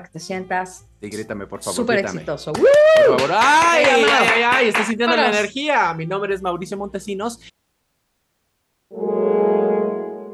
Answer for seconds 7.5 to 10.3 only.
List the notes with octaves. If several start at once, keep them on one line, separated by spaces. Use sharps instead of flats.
A2 F#3 G#3 A#3 G#4 A4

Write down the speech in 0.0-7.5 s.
que te sientas Sí, grítame, por favor. súper exitoso. Por favor. ¡Ay, Ay, ay, ay! Estoy sintiendo la energía. Mi nombre es Mauricio Montesinos